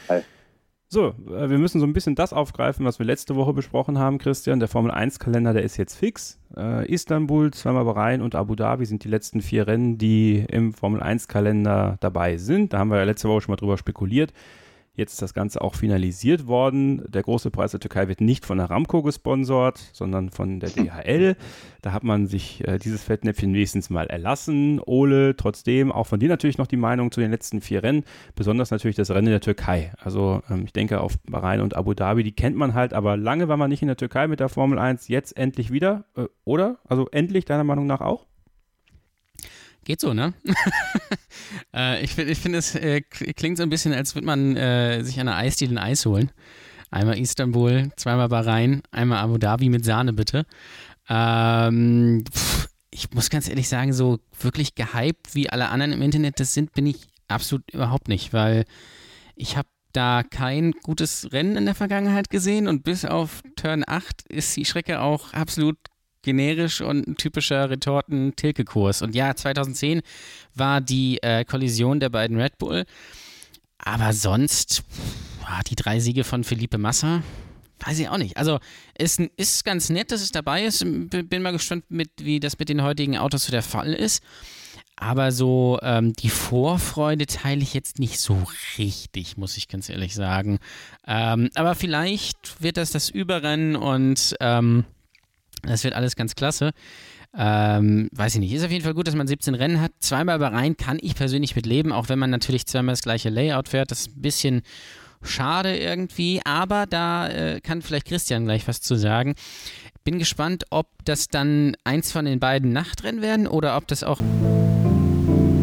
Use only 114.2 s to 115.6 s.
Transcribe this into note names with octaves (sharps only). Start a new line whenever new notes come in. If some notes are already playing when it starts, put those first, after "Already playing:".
Already playing: A2 E3 A3
A2 E3 A3
F2 D3 G3 F4
F2 D3 G3 E4